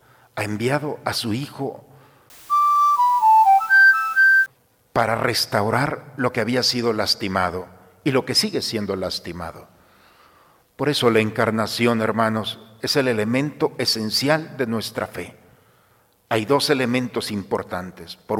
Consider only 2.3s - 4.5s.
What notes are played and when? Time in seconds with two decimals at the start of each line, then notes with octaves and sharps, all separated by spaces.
2.50 D6
2.98 B5
3.21 A5
3.45 G5
3.60 E6
3.69 G6
3.93 E6
4.15 G6